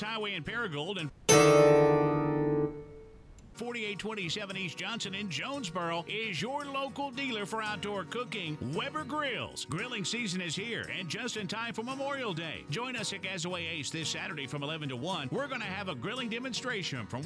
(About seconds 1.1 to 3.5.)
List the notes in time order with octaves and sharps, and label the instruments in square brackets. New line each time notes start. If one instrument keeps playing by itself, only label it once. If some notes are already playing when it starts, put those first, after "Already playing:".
[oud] E2 D3 D#3 [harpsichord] A4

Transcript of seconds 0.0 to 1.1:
Highway in Paragould and